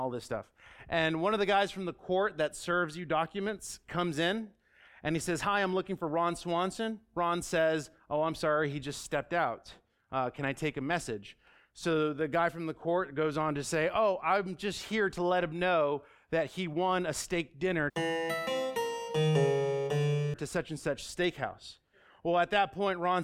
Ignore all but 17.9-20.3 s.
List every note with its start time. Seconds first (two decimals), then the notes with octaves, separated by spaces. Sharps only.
17.96 E3
18.30 E5
18.47 C4
18.76 A#4
19.15 D#3
19.35 C#3
19.90 D3